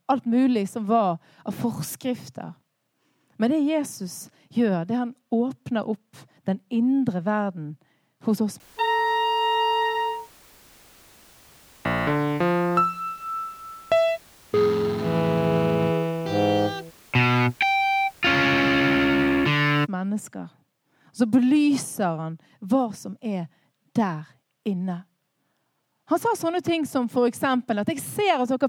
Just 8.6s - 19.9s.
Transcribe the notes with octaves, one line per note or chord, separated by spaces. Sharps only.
A4 A#5
A#1
D3
F3
E6
E5
F2 A2 G#4
E3
G#2 G4
B2
G5
C#4 F4
D3